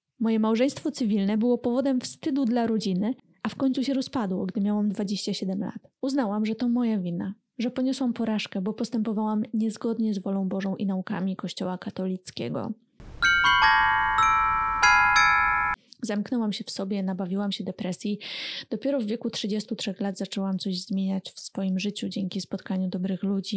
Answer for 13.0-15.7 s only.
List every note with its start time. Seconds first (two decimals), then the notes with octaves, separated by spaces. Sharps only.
13.22 F6 G6 C#7 F#7
13.44 B5 C#6 G6 C7 F#7
13.62 A5 D6 G#6 A#6
14.18 E6 D7
14.82 G#5 B5 F6 G#6 C7 D#7
15.16 E6 G#6 A6 C#7 D7